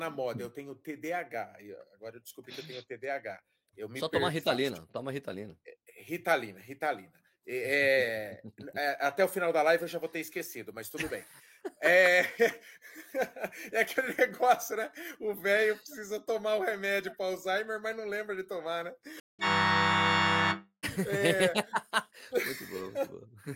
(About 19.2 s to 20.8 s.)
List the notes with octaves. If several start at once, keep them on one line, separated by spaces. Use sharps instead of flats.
G2 E3 A#5 C#6 A6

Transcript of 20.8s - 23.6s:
É, Muito bom, muito bom.